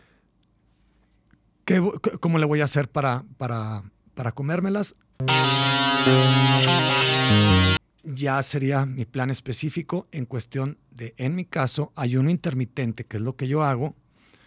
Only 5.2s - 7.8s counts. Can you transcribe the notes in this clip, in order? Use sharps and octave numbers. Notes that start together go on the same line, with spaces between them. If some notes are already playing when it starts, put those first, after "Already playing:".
Already playing: C3
D#3
C#3
C3
F3
D#3
C#3
D#3
G#2
F#2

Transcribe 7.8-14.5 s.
ya sería mi plan específico en cuestión de, en mi caso, ayuno intermitente, que es lo que yo hago,